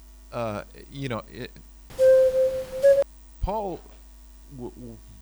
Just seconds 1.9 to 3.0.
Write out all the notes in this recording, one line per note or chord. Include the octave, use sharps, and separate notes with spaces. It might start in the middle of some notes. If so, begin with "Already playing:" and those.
C5
C#5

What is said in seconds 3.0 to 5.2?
Paul, w- w-